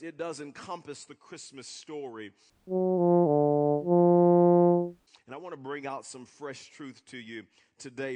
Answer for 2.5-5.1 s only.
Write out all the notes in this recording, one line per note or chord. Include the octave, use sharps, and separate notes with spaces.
F#3
F3
D3
F3